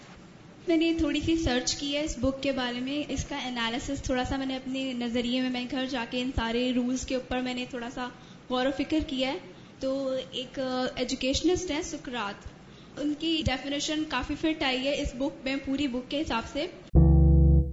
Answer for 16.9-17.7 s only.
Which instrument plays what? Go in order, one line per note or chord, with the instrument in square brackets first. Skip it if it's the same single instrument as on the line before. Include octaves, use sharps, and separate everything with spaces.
[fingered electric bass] C#2 E3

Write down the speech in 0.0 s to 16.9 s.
میں نے تھوڑی سی سرچ کی ہے اس بک کے بارے میں۔ اس کا انالیسس تھوڑا سا میں نے اپنے نظریے میں میں گھر جا کے ان سارے رولز کے اوپر میں نے تھوڑا سا غور و فکر کیا ہے۔ تو ایک uh, ایجوکیشنسٹ ہے سکرات۔ ان کی ڈیفینیشن کافی فٹ آئی ہے اس بک میں، پوری بک کے حساب سے۔